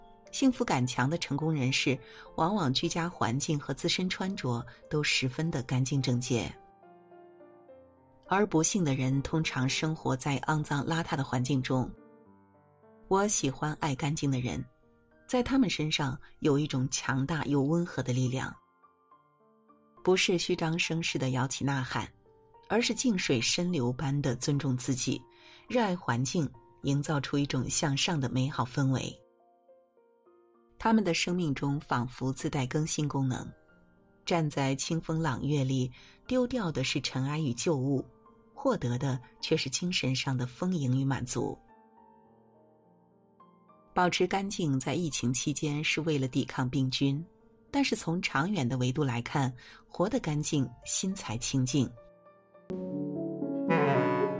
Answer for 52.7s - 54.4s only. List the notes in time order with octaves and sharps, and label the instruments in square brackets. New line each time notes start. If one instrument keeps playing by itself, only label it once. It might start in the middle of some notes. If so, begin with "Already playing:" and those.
Already playing: [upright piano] F#3 B3 C#4
D3
E4
C#4
[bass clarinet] E3 [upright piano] F#3
[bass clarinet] D3
C#3
[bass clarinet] B2 [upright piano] D3
[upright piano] G#4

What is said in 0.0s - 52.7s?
幸福感强的成功人士，往往居家环境和自身穿着都十分的干净整洁；而不幸的人，通常生活在肮脏邋遢的环境中。我喜欢爱干净的人，在他们身上有一种强大又温和的力量。不是虚张声势的摇旗呐喊，而是静水深流般的尊重自己，热爱环境，营造出一种向上的美好氛围。他们的生命中仿佛自带更新功能，站在清风朗月里，丢掉的是尘埃与旧物，获得的却是精神上的丰盈与满足。保持干净，在疫情期间是为了抵抗病菌。但是从长远的维度来看，活得干净，心才清净。